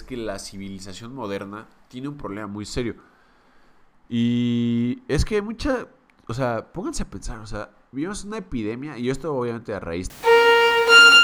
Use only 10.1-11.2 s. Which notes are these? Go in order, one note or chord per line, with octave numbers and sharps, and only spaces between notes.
A#4
F6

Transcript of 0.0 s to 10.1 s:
que la civilización moderna tiene un problema muy serio. Y es que mucha, o sea, pónganse a pensar, o sea, vivimos una epidemia, y esto obviamente a raíz